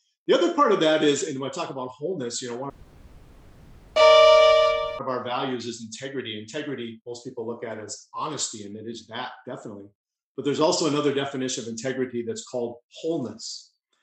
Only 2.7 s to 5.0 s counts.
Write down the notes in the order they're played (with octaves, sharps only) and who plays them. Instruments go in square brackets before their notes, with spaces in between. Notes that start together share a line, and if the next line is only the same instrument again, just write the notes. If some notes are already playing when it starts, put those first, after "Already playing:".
[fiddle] A#4 D5 [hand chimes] D#5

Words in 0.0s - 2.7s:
The other part of that is, and when I talk about wholeness, you know, one